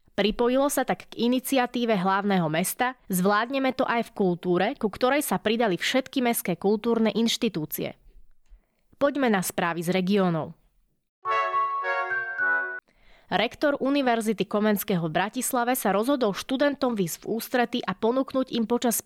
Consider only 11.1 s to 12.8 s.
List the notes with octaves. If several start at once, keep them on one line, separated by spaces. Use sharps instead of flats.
F#4 A4 C#5 E5 C#6
C#6
F#4 A#4 C#5 F5
G6
C#4 F#4 B4 E5 F#6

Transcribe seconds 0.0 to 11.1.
Pripojilo sa tak k iniciatíve hlavného mesta Zvládneme to aj v kultúre, ku ktorej sa pridali všetky mestské kultúrne inštitúcie. Poďme na správy z regiónov.